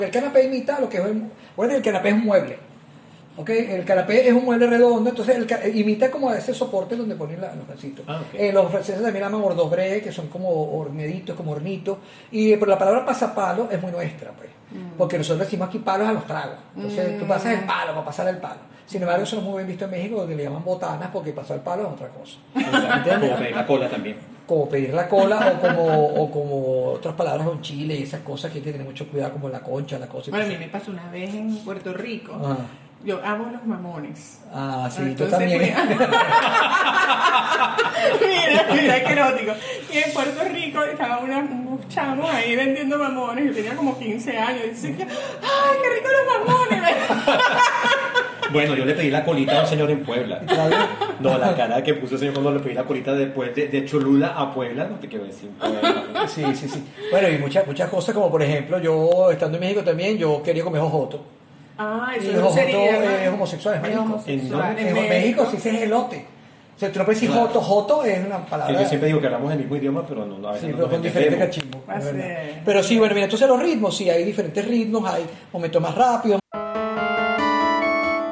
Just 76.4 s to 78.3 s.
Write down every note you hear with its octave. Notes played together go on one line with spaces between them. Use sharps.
G#3 E5
A3
G#3 F5
A3
D4 B5
E4
E4 C#6
E4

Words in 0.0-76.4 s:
el canapé imita lo que es el, bueno, el canapé es un mueble. ¿Ok? El canapé es un mueble redondo, entonces el ca- imita como ese soporte donde ponen la- los pancitos. Ah, ok. Eh, los franceses también llaman hordobré, que son como horneditos, como hornitos. Y, pero la palabra pasapalo es muy nuestra, pues. Porque nosotros decimos aquí palos a los tragos. Entonces tú pasas el palo para pasar el palo. Sin embargo, eso no es muy bien visto en México, donde le llaman botanas, porque pasar el palo es otra cosa. Como pedir la cola también. como pedir la cola o como, o como otras palabras en Chile y esas cosas que hay que tener mucho cuidado como la concha, la cosa. y Bueno, a mí me pasó una vez en Puerto Rico. Ah. Yo amo los mamones. Ah, sí, tú Entonces también. fui- mira, mira qué erótico. Y en Puerto Rico estaban una- unos chamos ahí vendiendo mamones. Yo tenía como 15 años. Y decía, ¡ay, qué rico los mamones! Bueno, yo le pedí la colita a un señor en Puebla. No, la cara que puso el señor cuando le pedí la colita después de, de Cholula a Puebla, no te quiero decir. Puebla. Sí, sí, sí. Bueno, y muchas, muchas cosas como por ejemplo, yo estando en México también, yo quería comer jojoto. Ah, Y eso el no jojoto sería. es homosexual, es Es marico. En México, sí se es elote. O sea, tú no puedes decir Claro. joto, joto es una Que palabra. yo siempre digo que hablamos el mismo idioma, pero no, no a veces Sí, no pero nos con diferentes es es. Pero sí, bueno, mira, entonces los ritmos, sí, hay diferentes ritmos, hay momentos más rápidos,